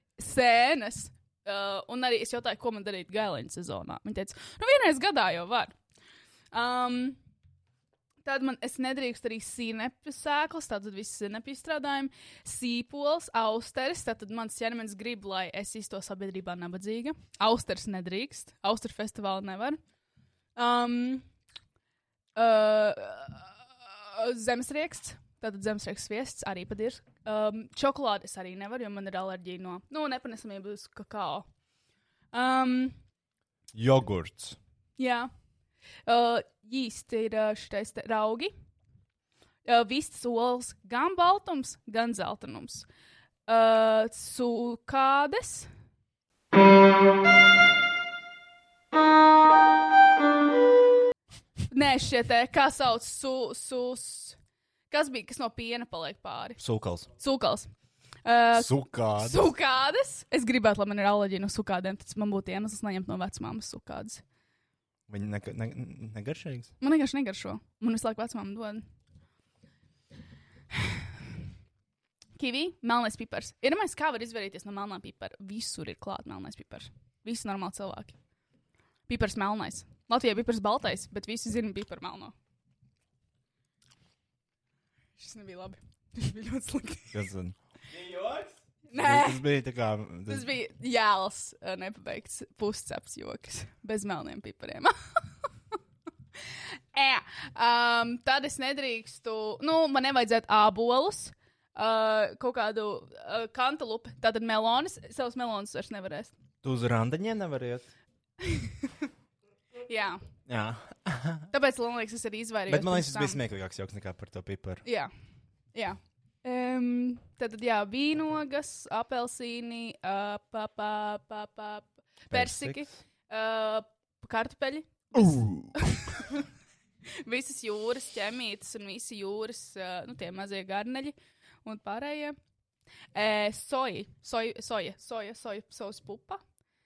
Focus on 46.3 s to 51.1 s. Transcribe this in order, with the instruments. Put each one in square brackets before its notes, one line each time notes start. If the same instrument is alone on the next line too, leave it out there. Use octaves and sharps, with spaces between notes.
[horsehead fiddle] G3
F5
[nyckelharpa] D#4
G5
G5
D4
B4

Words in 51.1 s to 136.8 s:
Nē, šie te, kā sauc, su, sus. Kas bija, kas no piena paliek pāri? Sūkals. Sūkals. Uh, Sukādes. Sukādes. Es gribētu, lai man ir alerģija no sukādēm, tad man būtu iemesls neņemt no vecmāmas sukādes. Viņi ne, ne, negaršīgs. Man vienkārši negaršo. Man visu laiku vecmāma dod. Kivi, melnais pipars. Ir domājis, kā var izvairīties no melnā pipara. Visur ir klāts melnais pipars. Visi normāli cilvēki. Pipars melnais. Latvijā pipars baltais, bet visi zina piparu melno. Šis nebija labi. Tas bija ļoti slikti. Nē, Tas bija tā kā. tas bija jēls, nepabeigts pusceps joks. Bez melniem pipariem. Jā, um, tad es nedrīkstu, nu, man nevajadzētu ābolus, uh, kaut kādu uh, kantalupu, tātad melonis, savus melonus vairs nevarēs. Tu uz randiņiem nevar iet. Jā, Jā. tāpēc, man liekas, es arī izvairījos. Bet man liekas, tas bija smieklīgāks joks nekā par to piparu. Jā, jā. Um, tad, jā, vīnogas, apelsīni, uh, pa, pa, pa, pa, persiki, uh, kartupeļi. Uh. Visas jūras ķemītes un visi jūras, uh, nu, tie mazie garneļi un pārējie. E, soja, soja, soja, soja, soja, sojas pupa.